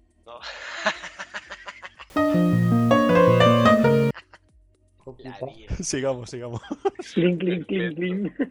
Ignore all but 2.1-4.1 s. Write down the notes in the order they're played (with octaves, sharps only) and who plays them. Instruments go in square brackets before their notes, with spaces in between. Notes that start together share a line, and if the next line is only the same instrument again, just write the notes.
[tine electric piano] D4 [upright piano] D#5
[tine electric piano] F3
A#2
A#3
[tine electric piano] D4 [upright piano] C#5
[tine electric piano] F3 [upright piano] B4
[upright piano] C5
[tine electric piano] A#2
[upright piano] D5
[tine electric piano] A#3
[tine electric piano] A3 [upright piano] D#5
[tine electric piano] C#3 [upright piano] A#4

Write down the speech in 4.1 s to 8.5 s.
sigamos, sigamos. Cling, cling, cling, cling.